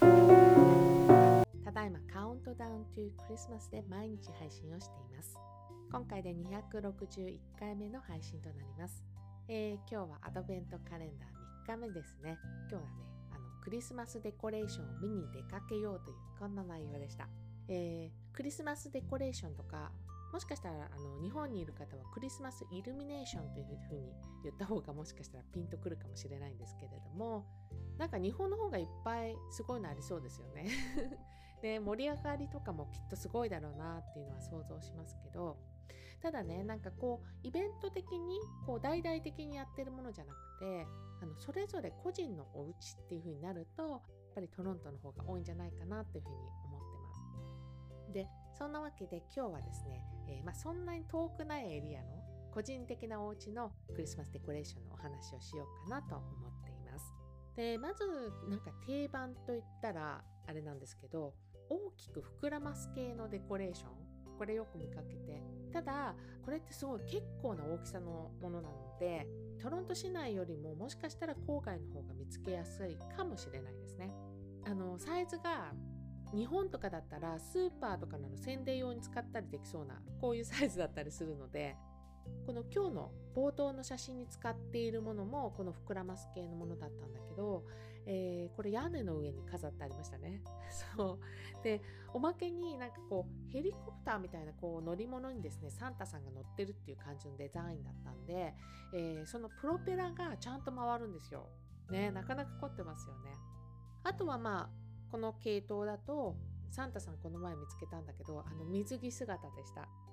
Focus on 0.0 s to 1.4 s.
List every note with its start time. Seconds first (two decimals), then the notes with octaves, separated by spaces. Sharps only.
0.02 A#2 F#3 F4
0.29 F#4
0.56 C#3 F3
1.09 A#2 F3 F#4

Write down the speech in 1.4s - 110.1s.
ただいまカウントダウントゥクリスマスで毎日配信をしています。今回で261回目の配信となります。えー、今日はアドベントカレンダー3日目ですね。今日はね、あのクリスマスデコレーションを見に出かけようというこんな内容でした。えー、クリスマスデコレーションとかもしかしたらあの日本にいる方はクリスマスイルミネーションというふうに言った方がもしかしたらピンとくるかもしれないんですけれどもなんか日本の方がいっぱいすごいのありそうですよねで盛り上がりとかもきっとすごいだろうなっていうのは想像しますけどただねなんかこうイベント的にこう大々的にやってるものじゃなくてあのそれぞれ個人のお家っていう風になるとやっぱりトロントの方が多いんじゃないかなっていう風に思ってます。でそんなわけで今日はですね、えー、まあ、そんなに遠くないエリアの個人的なお家のクリスマスデコレーションのお話をしようかなと思っています。でまずなんか定番といったらあれなんですけど大きく膨らます系のデコレーションこれよく見かけてただこれってすごい結構な大きさのものなのでトロント市内よりももしかしたら郊外の方が見つけやすいかもしれないですね。あのサイズが日本とかだったらスーパーとかの宣伝用に使ったりできそうなこういうサイズだったりするのでこの今日の冒頭の写真に使っているものもこの膨らます系のものだったんだけど、えー、これ屋根の上に飾ってありましたね。そうでおまけになんかこうヘリコプターみたいなこう乗り物にですねサンタさんが乗ってるっていう感じのデザインだったんで、えー、そのプロペラがちゃんと回るんですよ。ねなかなか凝ってますよね。あとはまあこの系統だとサンタさんこの前見つけたんだけどあの水着姿でした。